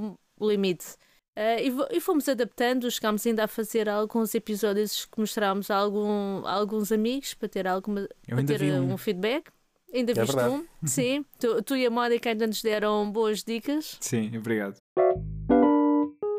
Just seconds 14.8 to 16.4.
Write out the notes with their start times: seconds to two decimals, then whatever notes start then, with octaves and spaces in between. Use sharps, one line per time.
14.97 F#4 C5 D5 E5 F5
15.16 G#1
15.49 B3 D4 G4 B4 F5
15.63 D4 A#4 B5
16.23 G#4